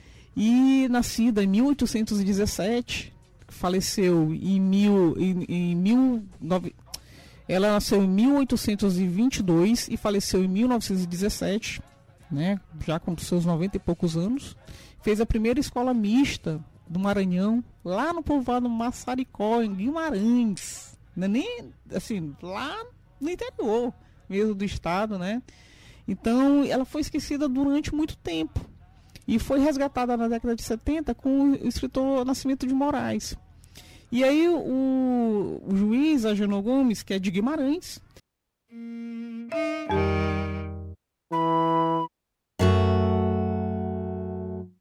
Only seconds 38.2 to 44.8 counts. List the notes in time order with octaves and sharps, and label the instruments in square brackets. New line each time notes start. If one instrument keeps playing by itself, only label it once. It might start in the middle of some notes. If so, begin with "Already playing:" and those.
[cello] A#3
[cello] D#4 [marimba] E5
[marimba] F2 G4 [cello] D#3 G3
[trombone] E3 [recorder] B5
[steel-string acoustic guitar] F#2 A3 F#4